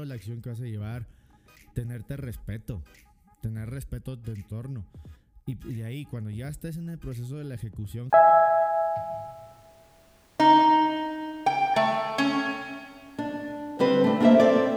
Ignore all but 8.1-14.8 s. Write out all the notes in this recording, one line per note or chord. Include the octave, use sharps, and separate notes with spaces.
E5 G#5
D#4
G5
A3
C#4
D4
D3 G3 C4 B4
A3 D4
A#3 D4 A4 C5 E5
C4 A4 D5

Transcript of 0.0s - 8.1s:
la acción que vas a llevar. Tenerte respeto. Tener respeto a tu entorno. Y, de ahí, cuando ya estés en el proceso de la ejecución